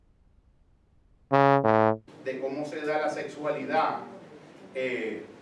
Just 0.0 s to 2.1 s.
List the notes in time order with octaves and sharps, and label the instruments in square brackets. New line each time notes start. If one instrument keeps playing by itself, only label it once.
[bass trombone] C#3
A2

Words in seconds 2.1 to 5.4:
de cómo se da la sexualidad eh,